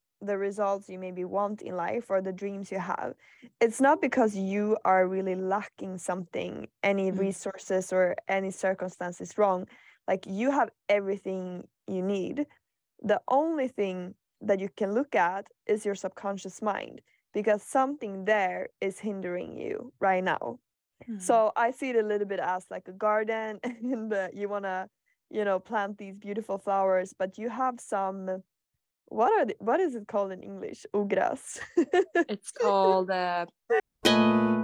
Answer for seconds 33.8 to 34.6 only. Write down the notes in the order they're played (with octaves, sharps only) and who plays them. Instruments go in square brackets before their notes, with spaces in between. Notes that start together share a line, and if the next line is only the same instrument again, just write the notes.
[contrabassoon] A#2 [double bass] A3 [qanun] B4 D#5 G#5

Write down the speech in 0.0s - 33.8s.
the results you maybe want in life or the dreams you have it's not because you are really lacking something any mm. resources or any circumstances wrong. Like you have everything you need. The only thing that you can look at is your subconscious mind because something there is hindering you right now so i see it a little bit as like a garden and uh, you want to you know plant these beautiful flowers but you have some what are the, what is it called in English? Ugras. it's called uh,